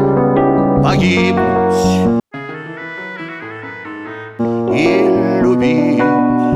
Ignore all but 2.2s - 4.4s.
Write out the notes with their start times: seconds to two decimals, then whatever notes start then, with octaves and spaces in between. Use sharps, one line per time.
2.33 C#3 G#4
2.49 D#3
2.55 A4
2.66 E3
2.77 E3 B4
2.98 F#3
3.17 E3 E4
3.29 F#4
3.41 A2 G#4
3.52 A4
3.63 F#2 B4
3.85 G#2 A4
4.06 A2 D#4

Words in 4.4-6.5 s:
и любить,